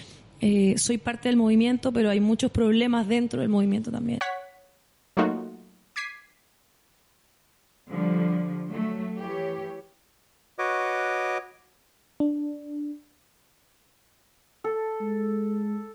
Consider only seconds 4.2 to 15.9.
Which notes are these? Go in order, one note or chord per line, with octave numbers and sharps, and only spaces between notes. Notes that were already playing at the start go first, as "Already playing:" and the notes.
C#5 F#5 B6
F#3 A3 A#3 D#4 F4 F#4
D6 G#6 B6 C7 D#7
D3 F3 G3
F#3 A3
E3 G4 C#5
F#4 B4 C#5 D#5 D6
D4
A4
G#3